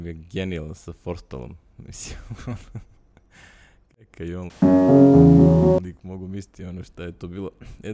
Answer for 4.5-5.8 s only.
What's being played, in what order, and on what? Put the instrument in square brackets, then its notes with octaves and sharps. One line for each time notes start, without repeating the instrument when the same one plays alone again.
[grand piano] F#2
C#3
E2
F#3
F#3